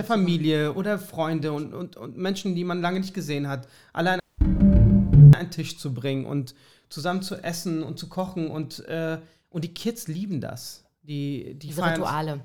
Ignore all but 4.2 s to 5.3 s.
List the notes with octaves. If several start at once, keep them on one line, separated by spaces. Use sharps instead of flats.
F#3 D#4
G3 G#3
A1 D4
F3
D3 C4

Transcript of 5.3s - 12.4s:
einen Tisch zu bringen und zusammen zu essen und zu kochen. Und, äh, und die Kids lieben das. Die, die Diese feiern- Rituale.